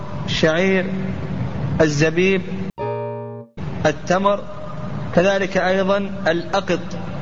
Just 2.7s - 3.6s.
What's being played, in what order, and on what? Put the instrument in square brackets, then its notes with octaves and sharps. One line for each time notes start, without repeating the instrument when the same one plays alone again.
[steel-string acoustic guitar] A#2 G#4 D5 A#5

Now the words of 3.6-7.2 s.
التمر كذلك أيضا الأقط.